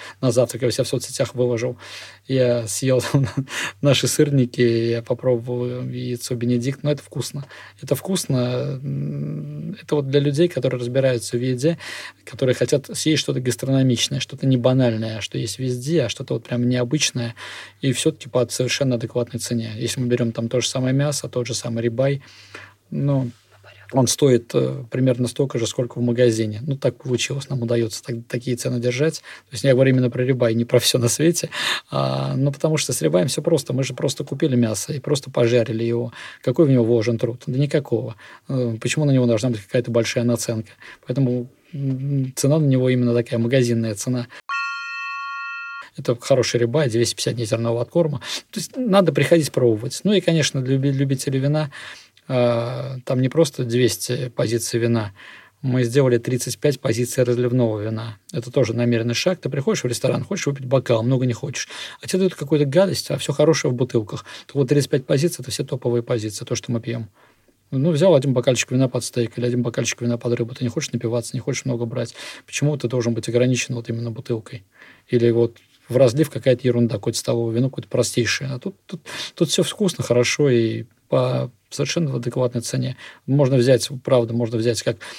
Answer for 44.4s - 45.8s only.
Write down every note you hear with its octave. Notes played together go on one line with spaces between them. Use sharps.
C#6 F6 A#6 E7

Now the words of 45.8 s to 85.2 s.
Это хороший рыба, 250 дней зернового откорма. То есть надо приходить пробовать. Ну и, конечно, для любителей вина а, там не просто 200 позиций вина. мы сделали 35 позиций разливного вина. Это тоже намеренный шаг. Ты приходишь в ресторан, хочешь выпить бокал, много не хочешь. А тебе дают какую-то гадость, а все хорошее в бутылках. Так вот 35 позиций– это все топовые позиции, то, что мы пьем. Ну, взял один бокальчик вина под стейк или один бокальчик вина под рыбу. Ты не хочешь напиваться, не хочешь много брать. Почему ты должен быть ограничен вот именно бутылкой? Или вот в разлив какая-то ерунда, какое-то столовое вино, какое-то простейшее. А тут, тут, тут все вкусно, хорошо и по совершенно в адекватной цене. Можно взять, правда, можно взять как